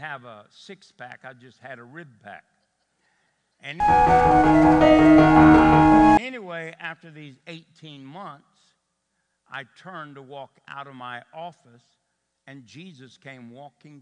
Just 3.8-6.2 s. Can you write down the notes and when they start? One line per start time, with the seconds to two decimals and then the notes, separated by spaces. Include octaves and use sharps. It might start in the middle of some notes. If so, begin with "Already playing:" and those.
Already playing: G#5
3.88 E2
4.07 E2 F#5
4.20 G#5
4.25 D#3
4.32 F#5
4.44 D#3 G#5
4.53 E5
4.63 E2 G#5
4.72 F#5
4.81 D#4 E5
4.93 D#5
4.99 D#3
5.06 E5
5.18 D#3 F#5
5.30 G#5
5.36 D#2
5.42 F#5
5.54 D#3 A#5
5.58 G#5
5.72 D#3
5.92 A3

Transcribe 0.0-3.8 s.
have a six pack, I just had a rib pack. And